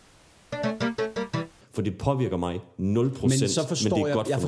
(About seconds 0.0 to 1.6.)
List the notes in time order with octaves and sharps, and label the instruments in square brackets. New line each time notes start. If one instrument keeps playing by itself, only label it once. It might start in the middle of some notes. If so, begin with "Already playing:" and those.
[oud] D4
A3 C#4
G3 A#3
A3 C#4
G3 A#3
E3 G3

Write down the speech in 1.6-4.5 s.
for det påvirker mig 0%, Men så forstår men det er jeg, godt jeg for